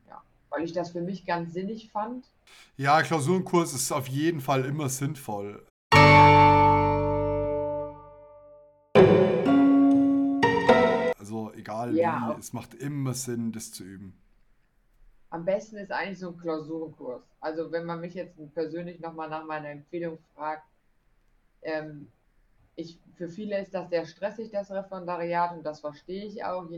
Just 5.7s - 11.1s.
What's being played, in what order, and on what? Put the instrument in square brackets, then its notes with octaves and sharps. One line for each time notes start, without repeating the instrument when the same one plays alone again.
[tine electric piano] G1 A4 A#5 [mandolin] D4 C#6
[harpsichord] G#2 E3 F#3
[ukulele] C#4 F5
[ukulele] A#4 [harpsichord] A#5
[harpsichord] B3 A#4 [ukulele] E5